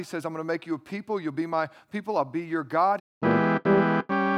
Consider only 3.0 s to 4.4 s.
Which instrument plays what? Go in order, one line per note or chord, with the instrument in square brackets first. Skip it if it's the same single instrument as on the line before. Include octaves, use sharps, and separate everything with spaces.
[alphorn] A#2 [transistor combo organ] E3 G#3 B3 G4
[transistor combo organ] E3 G#3 B3 G4 [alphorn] G3
[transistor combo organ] G3 C#4 G4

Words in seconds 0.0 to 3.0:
He says, I'm going to make you a people. You'll be my people. I'll be your God.